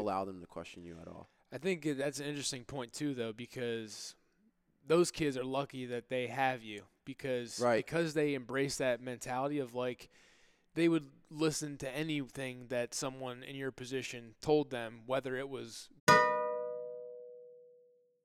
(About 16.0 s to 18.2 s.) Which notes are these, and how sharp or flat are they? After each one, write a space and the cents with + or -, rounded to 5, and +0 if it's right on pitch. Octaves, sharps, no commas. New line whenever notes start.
B4 -15 D#5 -30